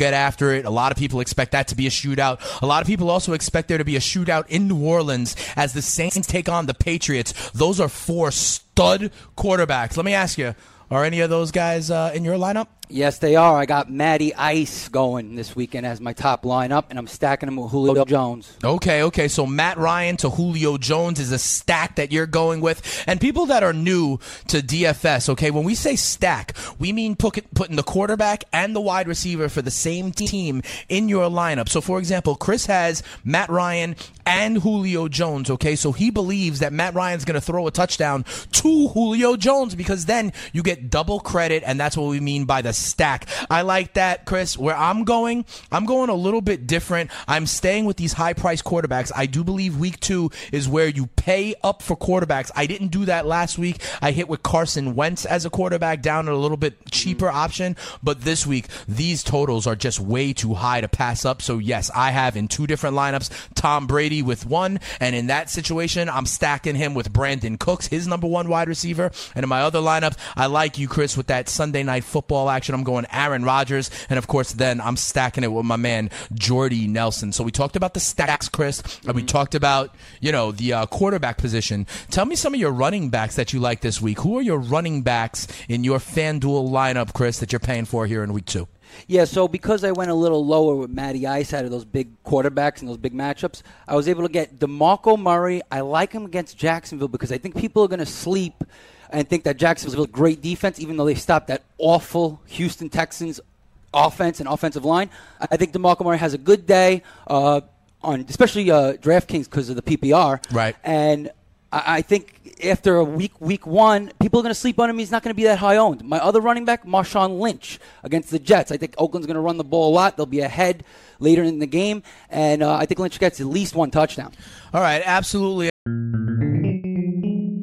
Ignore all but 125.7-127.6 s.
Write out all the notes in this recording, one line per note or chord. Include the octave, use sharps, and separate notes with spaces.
A#2
A2
A#2
D3
E3
G3
F#3
F#3
F3
G#3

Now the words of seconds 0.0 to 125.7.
get after it. A lot of people expect that to be a shootout. A lot of people also expect there to be a shootout in New Orleans as the Saints take on the Patriots. Those are four stud quarterbacks. Let me ask you, are any of those guys uh, in your lineup? Yes, they are. I got Matty Ice going this weekend as my top lineup, and I'm stacking him with Julio Jones. Okay, okay. So Matt Ryan to Julio Jones is a stack that you're going with. And people that are new to DFS, okay, when we say stack, we mean putting the quarterback and the wide receiver for the same team in your lineup. So, for example, Chris has Matt Ryan and Julio Jones, okay? So he believes that Matt Ryan's going to throw a touchdown to Julio Jones because then you get double credit, and that's what we mean by the stack. I like that, Chris. Where I'm going, I'm going a little bit different. I'm staying with these high price quarterbacks. I do believe week two is where you pay up for quarterbacks. I didn't do that last week. I hit with Carson Wentz as a quarterback down at a little bit cheaper mm. option. But this week, these totals are just way too high to pass up. So, yes, I have in two different lineups Tom Brady with one. And in that situation, I'm stacking him with Brandin Cooks, his number one wide receiver. And in my other lineup, I like you, Chris, with that Sunday night football action. I'm going Aaron Rodgers. And of course, then I'm stacking it with my man, Jordy Nelson. So we talked about the stacks, Chris. And we talked about, you know, the uh, quarterback position. Tell me some of your running backs that you like this week. Who are your running backs in your FanDuel lineup, Chris, that you're paying for here in week two? Yeah, so because I went a little lower with Matty Ice out of those big quarterbacks and those big matchups, I was able to get DeMarco Murray. I like him against Jacksonville because I think people are going to sleep and think that Jacksonville's a great defense, even though they stopped that awful Houston Texans offense and offensive line. I think DeMarco Murray has a good day uh, on, especially uh, DraftKings because of the PPR. Right. And I, I think after a week, week one, people are going to sleep on him. He's not going to be that high owned. My other running back, Marshawn Lynch, against the Jets. I think Oakland's going to run the ball a lot. They'll be ahead later in the game, and uh, I think Lynch gets at least one touchdown. All right, absolutely.